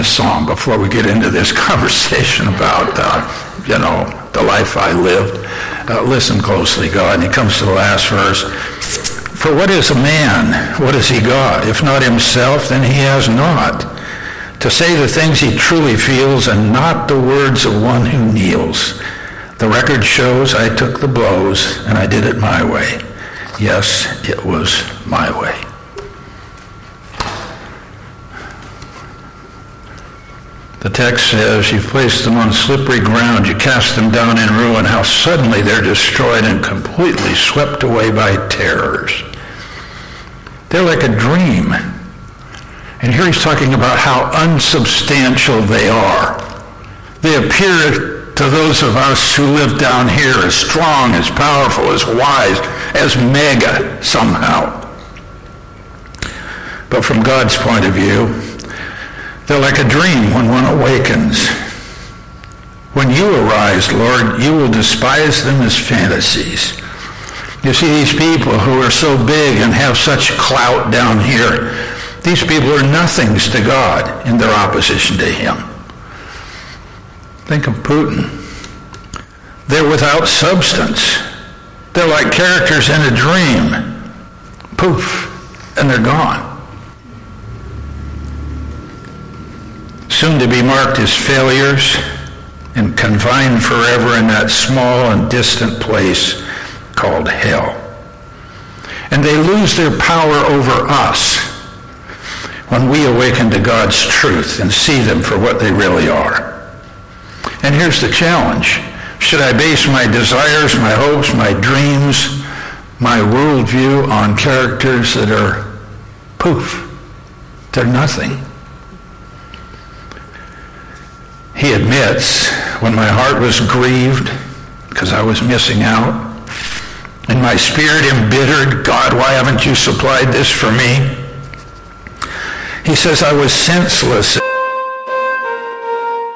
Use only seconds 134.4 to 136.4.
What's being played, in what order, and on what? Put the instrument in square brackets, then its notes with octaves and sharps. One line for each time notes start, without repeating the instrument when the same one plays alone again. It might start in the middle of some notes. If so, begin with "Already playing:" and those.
Already playing: [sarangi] C5
C5
A#4
A#4